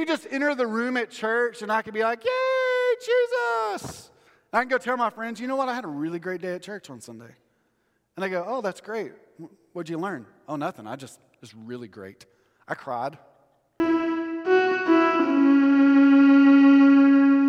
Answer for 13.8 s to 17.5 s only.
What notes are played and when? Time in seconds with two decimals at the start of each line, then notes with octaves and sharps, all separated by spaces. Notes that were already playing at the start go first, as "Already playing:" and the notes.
Already playing: E4
14.47 F#4
14.87 E4
15.27 C#4